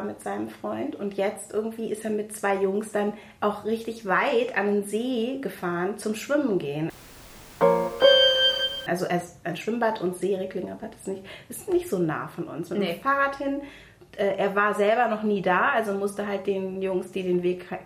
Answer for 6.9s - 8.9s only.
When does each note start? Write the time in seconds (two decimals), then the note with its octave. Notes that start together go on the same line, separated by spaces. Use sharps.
7.61 F3 A#3 C#5
8.02 C5 C#5 G6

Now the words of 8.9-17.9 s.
Also ein Schwimmbad und See, Recklingerbad ist nicht, ist nicht so nah von uns. Mit nee. dem Fahrrad hin, äh, er war selber noch nie da, also musste halt den Jungs, die den Weg